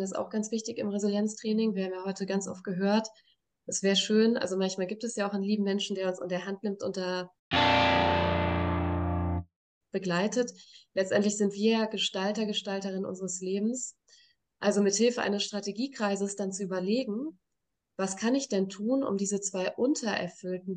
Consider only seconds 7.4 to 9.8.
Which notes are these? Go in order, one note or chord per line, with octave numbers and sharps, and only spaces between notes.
F2 D4